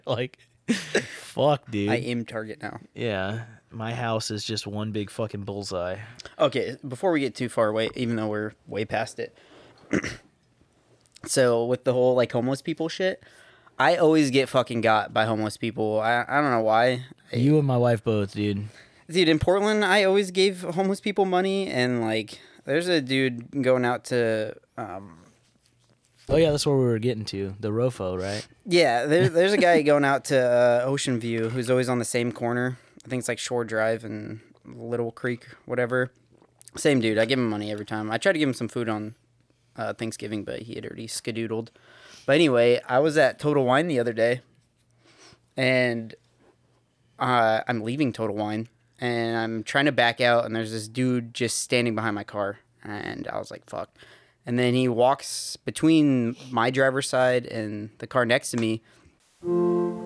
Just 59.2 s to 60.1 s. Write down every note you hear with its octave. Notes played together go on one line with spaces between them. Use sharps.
F3 A3 F4